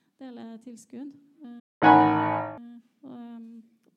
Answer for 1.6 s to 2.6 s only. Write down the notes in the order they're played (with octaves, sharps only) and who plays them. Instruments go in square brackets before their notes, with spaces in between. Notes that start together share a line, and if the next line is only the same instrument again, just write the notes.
[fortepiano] A1 D#3 F#5 G#5 A#5 B5